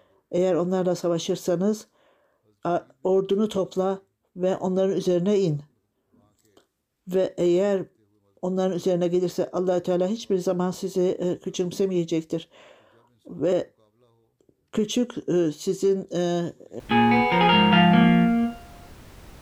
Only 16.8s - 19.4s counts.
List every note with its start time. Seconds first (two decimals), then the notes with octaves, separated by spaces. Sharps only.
16.91 A#2 G#4
17.11 B3
17.32 F3 A#4
17.41 G#4
17.49 G#2 A#4
17.72 F3 F5
17.93 A#3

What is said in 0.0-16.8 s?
eğer onlarla savaşırsanız ordunu topla ve onların üzerine in. Ve eğer onların üzerine gelirse allah Teala hiçbir zaman sizi e, küçümsemeyecektir. Ve küçük e, sizin